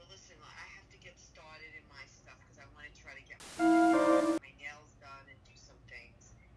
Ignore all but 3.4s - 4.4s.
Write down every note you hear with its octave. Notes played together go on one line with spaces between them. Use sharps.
E4 F5
D#4 C5 D5